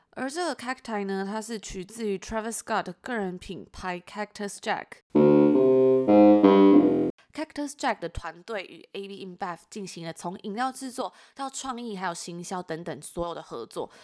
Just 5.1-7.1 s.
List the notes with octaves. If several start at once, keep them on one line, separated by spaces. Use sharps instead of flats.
D2
C3
G#2
G2
F1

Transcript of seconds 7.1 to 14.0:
Cactus Jack 的团队与 AB InBev 进行了从饮料制作到创意还有行销等等所有的合作。